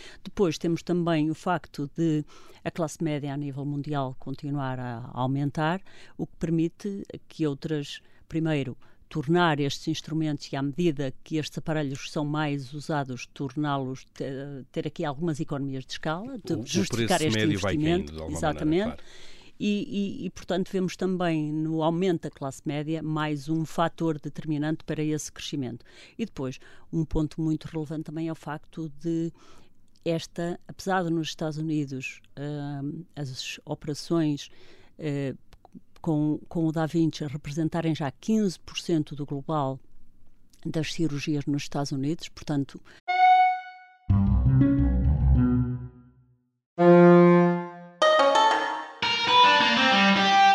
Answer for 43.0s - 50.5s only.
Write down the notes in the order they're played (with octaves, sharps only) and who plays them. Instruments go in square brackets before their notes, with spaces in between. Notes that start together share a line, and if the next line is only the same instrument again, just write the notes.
[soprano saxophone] F#5
[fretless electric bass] G2
B1
C3
C#4
B1
D2
C2
B2
[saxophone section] F3
[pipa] D#5
C#4
A4
D#3
[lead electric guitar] A#4
B4
D4
A#3
C4
G3
G4